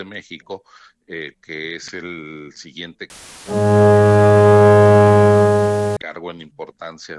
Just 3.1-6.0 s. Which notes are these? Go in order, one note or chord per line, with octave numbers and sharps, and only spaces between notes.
G#2 G#3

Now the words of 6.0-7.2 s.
cargo en importancia